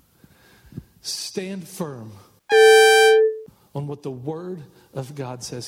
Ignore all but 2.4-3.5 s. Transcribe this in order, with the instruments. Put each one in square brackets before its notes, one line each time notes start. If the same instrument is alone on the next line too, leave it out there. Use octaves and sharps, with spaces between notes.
[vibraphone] A4 [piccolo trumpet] G5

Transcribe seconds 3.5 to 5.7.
on what the Word of God says.